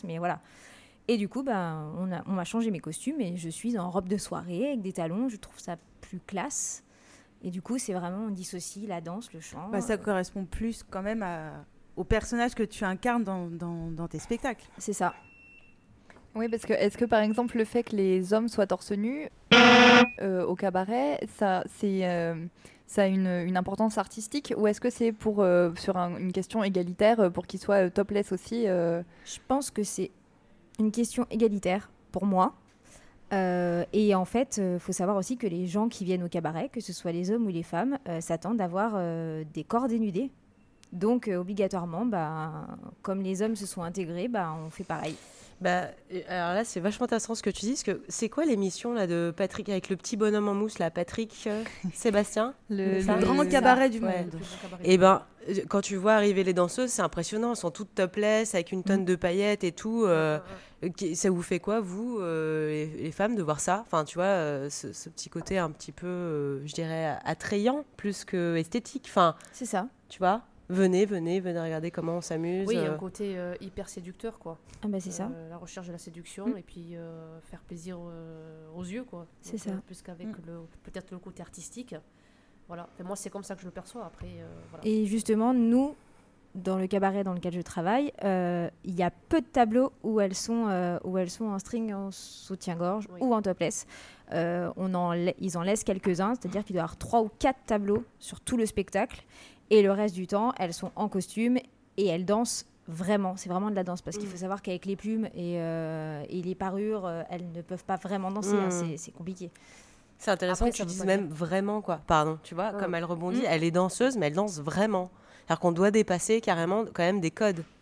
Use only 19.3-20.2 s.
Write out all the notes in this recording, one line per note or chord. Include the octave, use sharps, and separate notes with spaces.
A#3 B3